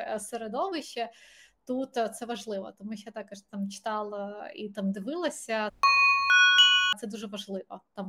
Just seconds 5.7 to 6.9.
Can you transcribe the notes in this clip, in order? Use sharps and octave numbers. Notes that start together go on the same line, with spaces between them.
C#6
F#6
F#7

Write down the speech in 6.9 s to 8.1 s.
Це дуже важливо там